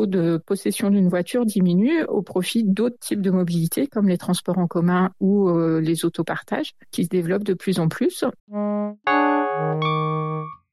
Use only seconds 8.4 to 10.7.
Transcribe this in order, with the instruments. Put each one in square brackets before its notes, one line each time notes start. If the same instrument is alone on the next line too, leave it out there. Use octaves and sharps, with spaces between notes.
[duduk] G#3
[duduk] D4 [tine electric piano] G#4 C#5 F#5
[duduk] D#3
[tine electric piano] C#6 D6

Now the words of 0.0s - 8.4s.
de possession d'une voiture diminue au profit d'autres types de mobilité comme les transports en commun ou euh, les autopartages qui se développent de plus en plus